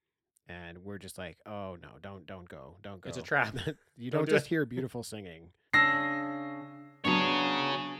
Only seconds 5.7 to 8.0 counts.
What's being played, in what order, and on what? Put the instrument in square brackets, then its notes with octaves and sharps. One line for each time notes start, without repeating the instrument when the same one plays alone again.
[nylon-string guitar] C#3 D4 [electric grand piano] E6 A#6 C7
[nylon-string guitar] F#3 B3 D4 [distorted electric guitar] G#4 C#5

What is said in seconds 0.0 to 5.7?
And we're just like, oh no, don't don't go. Don't go. It's a trap. you Don't don't, do just it. hear beautiful singing.